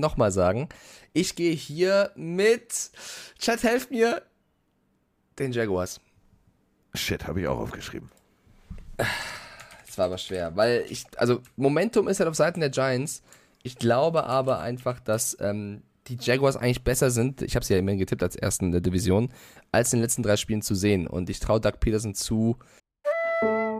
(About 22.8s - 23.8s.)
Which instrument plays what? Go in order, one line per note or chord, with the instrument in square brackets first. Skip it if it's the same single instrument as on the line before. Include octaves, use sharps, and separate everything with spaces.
[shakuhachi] D5
E5
[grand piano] A3